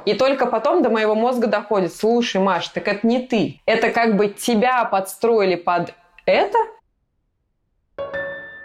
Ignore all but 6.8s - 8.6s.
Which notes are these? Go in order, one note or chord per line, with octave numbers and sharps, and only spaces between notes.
C#5
A6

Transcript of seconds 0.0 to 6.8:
И только потом до моего мозга доходит, слушай, Маш, так это не ты. Это как бы тебя подстроили под это,